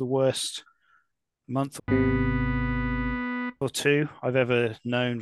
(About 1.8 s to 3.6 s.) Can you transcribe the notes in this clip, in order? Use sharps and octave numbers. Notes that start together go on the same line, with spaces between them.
G#1 C3 B3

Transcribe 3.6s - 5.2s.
or two I've ever known